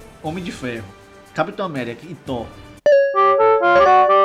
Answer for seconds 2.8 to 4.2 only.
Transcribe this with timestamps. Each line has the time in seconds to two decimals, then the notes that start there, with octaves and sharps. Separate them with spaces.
2.86 D5
2.92 C#5
3.15 G4
3.39 A4
3.62 F4
3.76 G4 C#5
3.85 F#4 D5
4.09 G4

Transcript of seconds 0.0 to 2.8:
Homem de Ferro, Capitão América e Thor